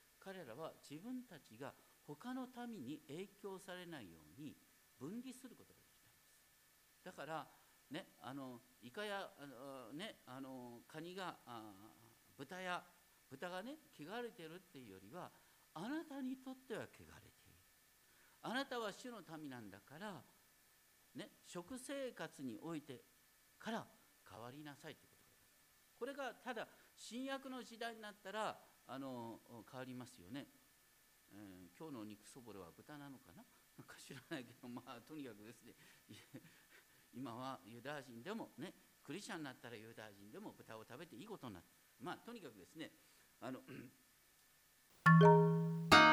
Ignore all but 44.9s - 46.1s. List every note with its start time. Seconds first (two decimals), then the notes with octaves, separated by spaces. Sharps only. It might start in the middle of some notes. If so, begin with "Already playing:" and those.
45.06 E3 C#6 A6
45.21 G#4 D#5 A#5
45.92 A#3 D#4 F#5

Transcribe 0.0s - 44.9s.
彼らは自分たちが他の民に影響されないように分離することができたんです。だからねあのイカやあの、ね、あのカニが豚や豚がね汚れてるっていうよりはあなたにとっては汚れている。あなたは主の民なんだから、ね、食生活においてから変わりなさいということこれがただ新約の時代になったらあの変わりますよね、えー、今日の肉そぼろは豚なのかな？なんか知らないけどまあとにかくですね今はユダヤ人でもねクリスチャンになったらユダヤ人でも豚を食べていいことになってまあとにかくですねあの